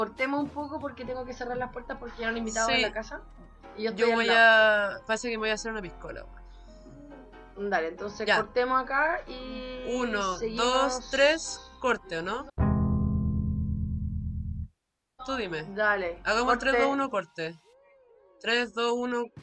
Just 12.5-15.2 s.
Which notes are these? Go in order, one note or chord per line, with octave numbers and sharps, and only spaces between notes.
D1 E2 C3 G#3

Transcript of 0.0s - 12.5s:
Cortemos un poco porque tengo que cerrar las puertas porque ya han invitado Sí. a la casa. Y yo estoy Yo voy a. Parece que me voy a hacer una piscola. Dale, entonces Ya. cortemos acá y. Uno, seguimos. dos, tres, corte, ¿o no?